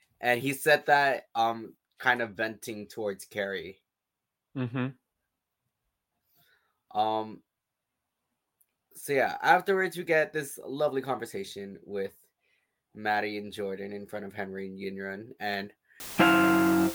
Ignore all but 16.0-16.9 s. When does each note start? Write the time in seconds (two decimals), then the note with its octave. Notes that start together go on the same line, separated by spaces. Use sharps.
16.19 F#2 E4 C5 F5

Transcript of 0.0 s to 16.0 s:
and he said that um kind of venting towards Kerry. Mm-hmm. Um so yeah, afterwards we get this lovely conversation with Matty and Jordan in front of Henry and Yinrun and